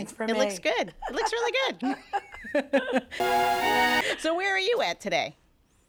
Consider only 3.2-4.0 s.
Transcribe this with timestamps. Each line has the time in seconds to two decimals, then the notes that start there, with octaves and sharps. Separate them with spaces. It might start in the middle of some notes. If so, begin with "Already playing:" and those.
Already playing: B3 F#4 F5 G#5
3.62 B3 D#4 G#4 F#5 A#5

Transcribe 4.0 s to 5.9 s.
so, where are you at today?